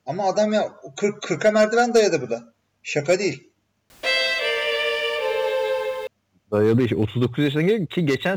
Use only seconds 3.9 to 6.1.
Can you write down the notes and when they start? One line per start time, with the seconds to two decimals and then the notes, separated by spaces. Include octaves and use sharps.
4.03 C5 E5
4.41 A#4 D5
5.19 A4 C5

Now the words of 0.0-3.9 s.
Ama adam ya 40 40'a merdiven dayadı bu da. Şaka değil.